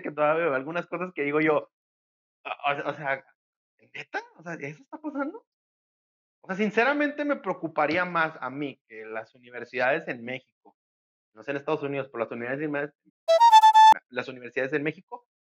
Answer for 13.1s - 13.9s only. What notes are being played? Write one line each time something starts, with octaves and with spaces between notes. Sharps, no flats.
E5
A#5
A5
A5
A5